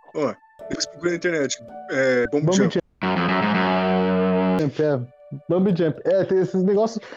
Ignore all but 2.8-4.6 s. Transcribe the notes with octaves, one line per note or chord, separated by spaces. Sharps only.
F#2
F2
F#2
G#2
F#2